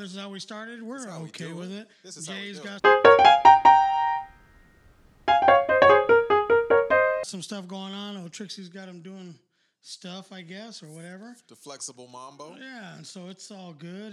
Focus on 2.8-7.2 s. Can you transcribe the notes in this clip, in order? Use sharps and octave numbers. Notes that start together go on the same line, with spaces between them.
G#4 C5
A#4 C#5
G5
F5 G#5
G5 A#5
G5 A#5
F5 G#5
G5
C#5 F5
C5 D#5
C#5
G#4 C5
A#4
G#4
A#4
A#4 C#5
C5 D#5